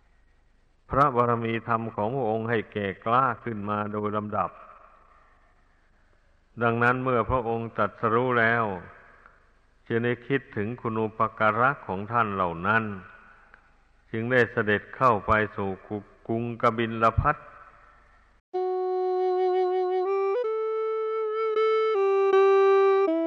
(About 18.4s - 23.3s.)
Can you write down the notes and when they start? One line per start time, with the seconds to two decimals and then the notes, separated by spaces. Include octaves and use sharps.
18.54 F#4
20.05 G4
20.35 B4
20.44 A4
21.56 A4
21.95 G4
22.33 G4
23.07 E4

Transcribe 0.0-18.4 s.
พระบารมีธรรมของพระองค์ให้แก่กล้าขึ้นมาโดยลำดับดังนั้นเมื่อพระองค์ตัดสรู้แล้วจึงได้คิดถึงคุณูปการะของท่านเหล่านั้นจึงได้เสด็จเข้าไปสู่กรุงกบินลพัท